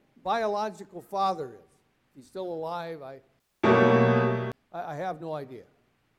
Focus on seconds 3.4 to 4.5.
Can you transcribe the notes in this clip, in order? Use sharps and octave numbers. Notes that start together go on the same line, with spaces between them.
B2 F#3 G3 A3 A#3